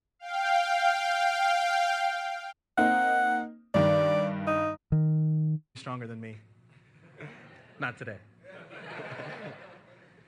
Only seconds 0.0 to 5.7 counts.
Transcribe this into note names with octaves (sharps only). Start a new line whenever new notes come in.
F5 G5
A#3 C4 D#4 F#5
G2 D#3 D5
D#4
D#3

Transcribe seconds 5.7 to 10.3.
stronger than me. Not today.